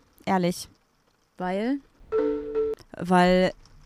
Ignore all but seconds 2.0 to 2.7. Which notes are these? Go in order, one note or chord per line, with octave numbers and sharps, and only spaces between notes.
A4
D4 B4
A4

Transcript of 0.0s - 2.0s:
Ehrlich, Weil?